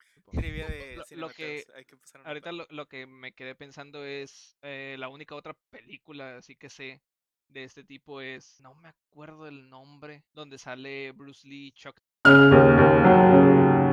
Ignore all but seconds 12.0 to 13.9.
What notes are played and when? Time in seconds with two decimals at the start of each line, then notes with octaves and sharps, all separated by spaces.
12.25 C#3 F6
12.51 D#2
12.78 D#2
13.04 F#3
13.30 C#3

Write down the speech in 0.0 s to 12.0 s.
supongo. Trivia de Lo- lo que- hay que empezar a Ahorita lo, lo que me quedé pensando es eh, la única otra película así que sé de este tipo es, no me acuerdo el nombre, donde sale Bruce Lee y Chuck